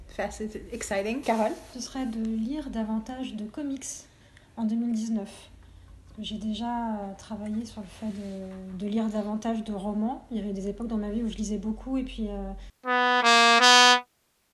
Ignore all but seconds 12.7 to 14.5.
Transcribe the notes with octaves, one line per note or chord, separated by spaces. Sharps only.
B3
A#3
B3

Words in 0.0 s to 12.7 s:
Fascinating. Exciting. Carole? Ce serait de lire davantage de comics en 2019. Parce que j'ai déjà travaillé sur le fait de, de lire davantage de romans. Il y avait des époques dans ma vie où je lisais beaucoup et puis euh,